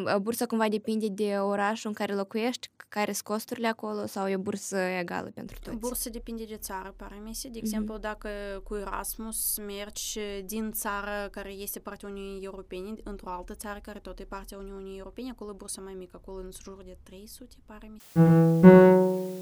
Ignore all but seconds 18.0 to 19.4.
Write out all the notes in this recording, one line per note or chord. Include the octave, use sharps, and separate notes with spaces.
E3
F#3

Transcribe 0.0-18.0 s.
bursa cumva depinde de orașul în care locuiești, care sunt costurile acolo sau e bursă egală pentru toți? Bursa depinde de țară, pare mi se. De exemplu, mm-hmm. dacă cu Erasmus mergi din țară care este partea Uniunii Europene într-o altă țară care tot e partea Uniunii Europene, acolo bursă mai mică, acolo în jur de 300, pare mi